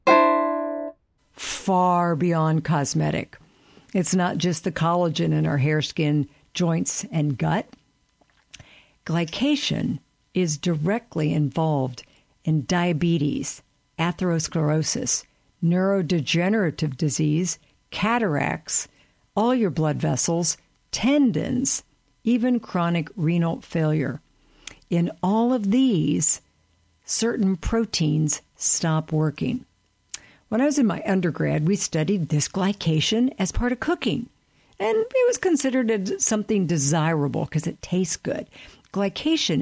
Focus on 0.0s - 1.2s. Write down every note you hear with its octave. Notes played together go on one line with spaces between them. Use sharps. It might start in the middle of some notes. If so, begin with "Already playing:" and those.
D4 E4 F#4 C5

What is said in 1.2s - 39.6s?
far beyond cosmetic. It's not just the collagen in our hair, skin, joints, and gut. Glycation is directly involved in diabetes, atherosclerosis, neurodegenerative disease, cataracts, all your blood vessels, tendons, even chronic renal failure. In all of these, certain proteins stop working. When I was in my undergrad, we studied this glycation as part of cooking. And it was considered something desirable because it tastes good. Glycation